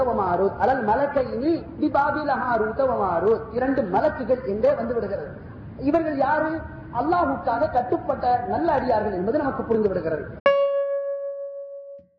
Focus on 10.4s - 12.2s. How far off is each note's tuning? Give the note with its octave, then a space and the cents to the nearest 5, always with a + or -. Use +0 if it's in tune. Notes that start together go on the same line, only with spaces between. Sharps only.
C#5 +15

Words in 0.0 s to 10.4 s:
அலல் மலக்கை இனி பிபாபில இரண்டு மலக்குகள் என்றே வந்து விடுகிறது இவர்கள் யாரு? அல்லாஹுக்காக கட்டுப்பட்ட நல்ல அடியார்கள் என்பது நமக்கு புரிந்து விடுகிறது